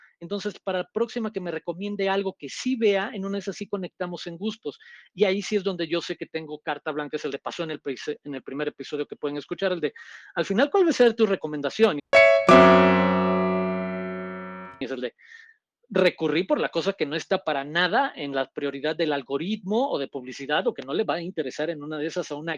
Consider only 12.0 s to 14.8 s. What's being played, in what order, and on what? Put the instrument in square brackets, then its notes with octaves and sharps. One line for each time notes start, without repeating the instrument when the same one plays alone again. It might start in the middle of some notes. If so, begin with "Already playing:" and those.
[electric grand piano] C#5 E5 C#7
[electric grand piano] F#2 E5 D6 [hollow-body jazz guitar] F#3 C4